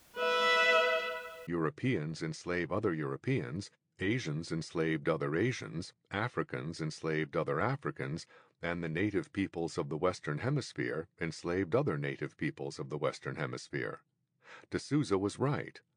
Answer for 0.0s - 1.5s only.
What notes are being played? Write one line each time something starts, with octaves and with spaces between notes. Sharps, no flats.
B4 E5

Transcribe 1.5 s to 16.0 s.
Europeans enslave other Europeans, Asians enslaved other Asians, Africans enslaved other Africans, and the native peoples of the Western Hemisphere enslaved other native peoples of the Western Hemisphere. D'Souza was right.